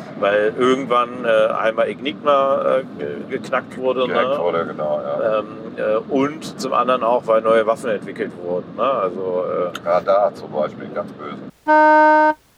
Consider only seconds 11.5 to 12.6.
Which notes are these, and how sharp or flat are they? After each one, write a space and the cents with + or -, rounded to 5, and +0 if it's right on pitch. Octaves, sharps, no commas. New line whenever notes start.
D#4 -25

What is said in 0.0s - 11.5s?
Weil irgendwann äh, einmal Enigma äh, ge- geknackt wurde. Ne? wurde, genau, ja. Ähm, äh, und zum anderen auch, weil neue Waffen entwickelt wurden. Ne? Also Radar zum Beispiel, ganz böse.